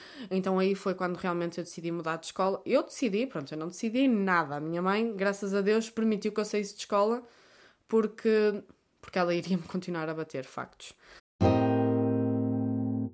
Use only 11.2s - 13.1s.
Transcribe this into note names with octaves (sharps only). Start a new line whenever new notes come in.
A2 C4 G4 A#4 D#5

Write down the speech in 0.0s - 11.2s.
Então aí foi quando realmente eu decidi mudar de escola. Eu decidi, pronto, eu não decidi nada. A minha mãe, graças a Deus, permitiu que eu saísse de escola porque, porque ela iria-me continuar a bater factos.